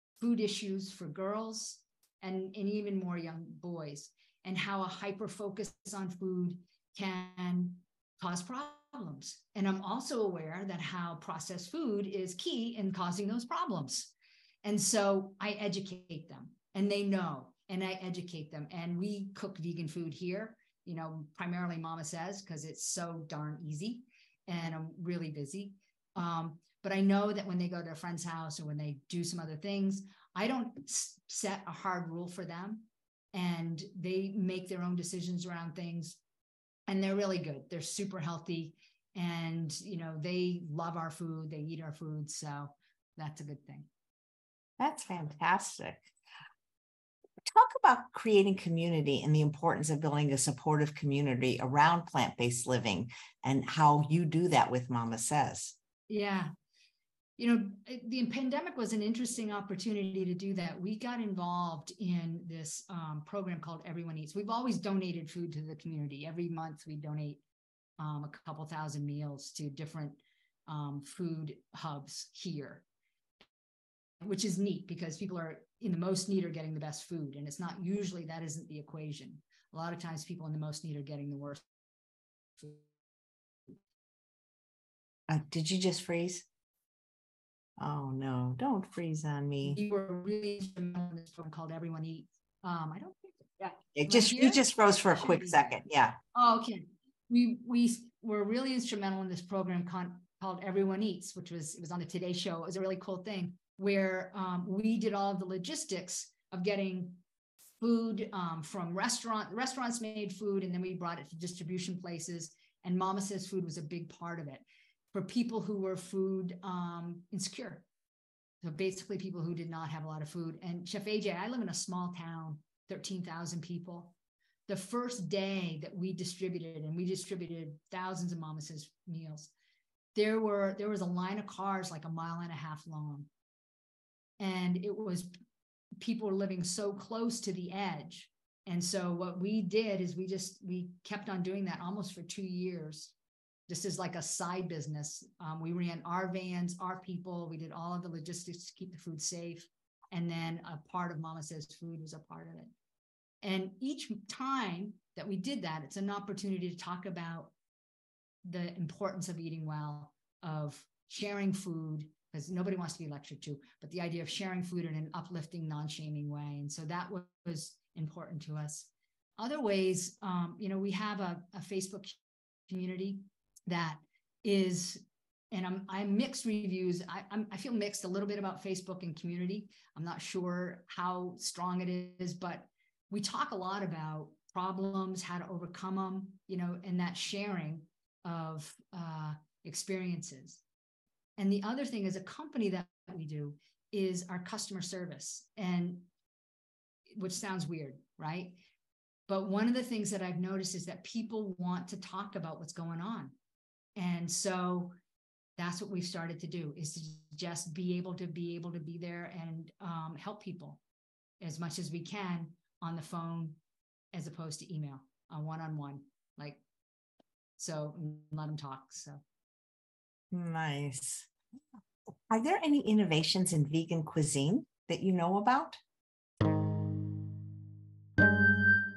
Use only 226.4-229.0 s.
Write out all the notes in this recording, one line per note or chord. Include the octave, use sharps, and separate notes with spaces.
G#2 D#3
G2 G3 G#3 G6